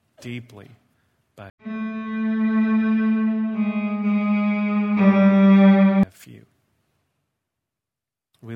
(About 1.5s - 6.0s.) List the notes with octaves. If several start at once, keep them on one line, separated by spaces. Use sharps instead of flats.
A3
G#3
G#3
G3